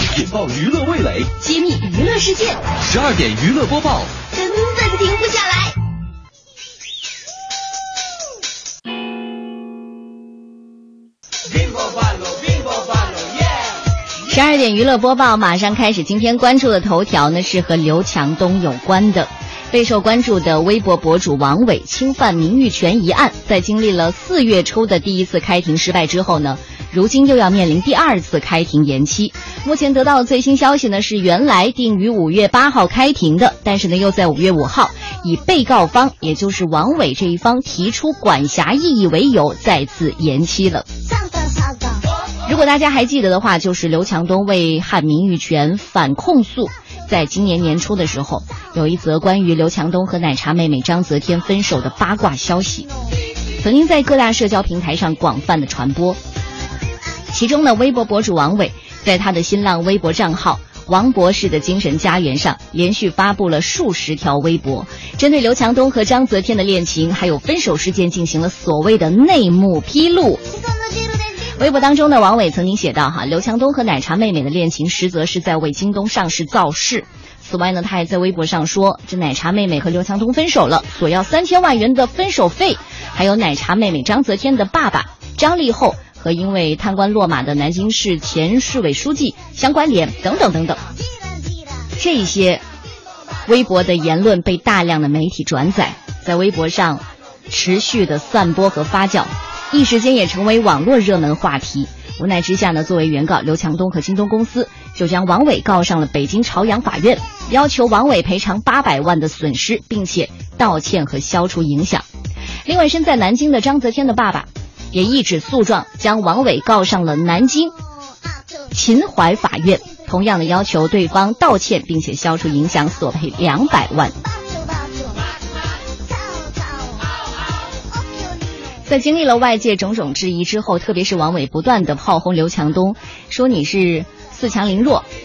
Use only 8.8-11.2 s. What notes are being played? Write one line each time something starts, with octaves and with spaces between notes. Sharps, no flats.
A#3 F4 F#4 G#4 B4